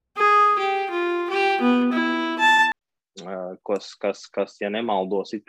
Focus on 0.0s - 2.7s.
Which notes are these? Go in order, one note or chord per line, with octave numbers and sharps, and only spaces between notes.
G#4
G4
F4
G4
B3
E4
A5